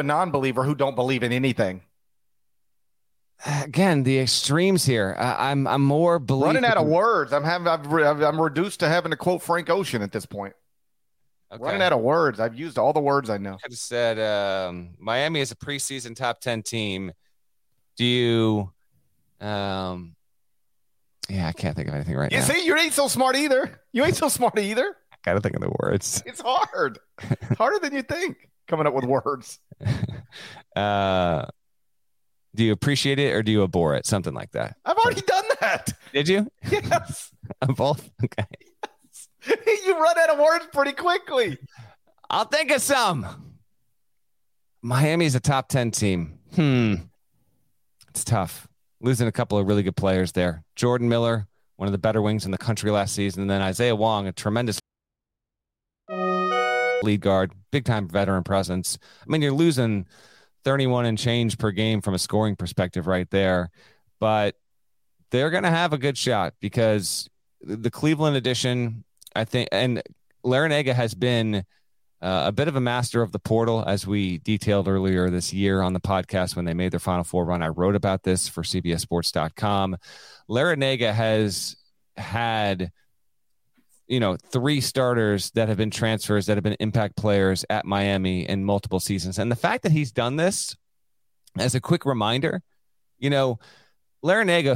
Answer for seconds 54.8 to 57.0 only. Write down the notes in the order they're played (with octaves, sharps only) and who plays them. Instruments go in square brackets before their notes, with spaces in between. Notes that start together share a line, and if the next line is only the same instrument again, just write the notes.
[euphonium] F#3 [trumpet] D#5
[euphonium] B4 [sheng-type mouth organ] F#5 F#6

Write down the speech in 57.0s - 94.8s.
lead guard, big time veteran presence. I mean, you're losing 31 and change per game from a scoring perspective right there. But they're going to have a good shot because the Cleveland edition, I think, and Larrañaga has been uh, a bit of a master of the portal, as we detailed earlier this year on the podcast when they made their Final Four run. I wrote about this for CBSSports.com. Larrañaga has had, you know, three starters that have been transfers that have been impact players at Miami in multiple seasons. And the fact that he's done this, as a quick reminder, you know, Larrañaga,